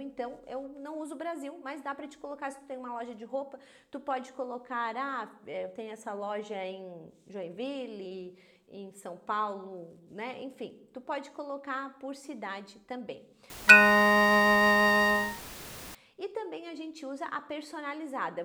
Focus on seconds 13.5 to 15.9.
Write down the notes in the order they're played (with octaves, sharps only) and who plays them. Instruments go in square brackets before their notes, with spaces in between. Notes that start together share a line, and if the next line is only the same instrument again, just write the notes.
[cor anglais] G#3 [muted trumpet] A#5 [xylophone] F#6 D#7 E7